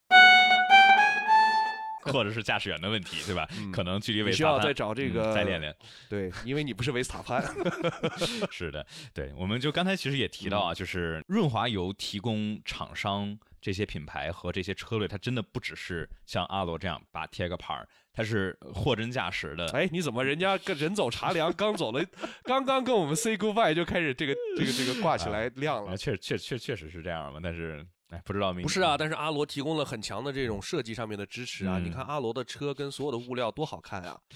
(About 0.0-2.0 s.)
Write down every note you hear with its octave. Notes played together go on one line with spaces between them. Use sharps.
F#5
G5
G#5
A5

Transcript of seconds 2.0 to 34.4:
或者是驾驶员的问题，对吧？可能距离维需要再找这个再练练。对，因为你不是维斯塔潘。是的，对，我们就刚才其实也提到啊，就是润滑油提供厂商这些品牌和这些车队，它真的不只是像阿罗这样把贴个牌儿，它是货真价实的。哎，你怎么人家跟人走茶凉，刚走了，刚刚跟我们 say goodbye 就开始这个这个这个挂起来亮了？确确确确实是这样嘛？但是。哎，不知道，不是啊，但是阿罗提供了很强的这种设计上面的支持啊！你看阿罗的车跟所有的物料多好看啊，